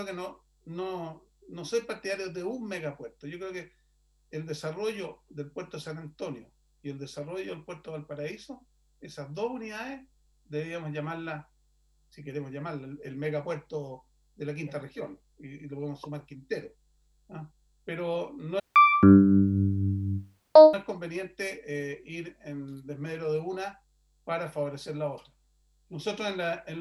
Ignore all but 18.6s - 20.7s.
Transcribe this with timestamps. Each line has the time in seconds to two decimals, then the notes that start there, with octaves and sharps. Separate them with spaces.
18.76 D6
19.03 G2
20.55 D#4